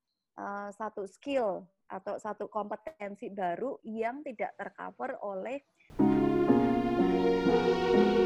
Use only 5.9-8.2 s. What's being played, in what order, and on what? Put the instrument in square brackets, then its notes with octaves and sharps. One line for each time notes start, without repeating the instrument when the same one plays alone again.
[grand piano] C#3 G#3 D#4 F#4 [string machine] F4
[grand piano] B2 A#3 C#4 F4 G#4
[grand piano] F#3 C#4 F4 [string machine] A#4
[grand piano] F3 B3 F4 G#4 [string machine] F#4
[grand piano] F3 G#3 B3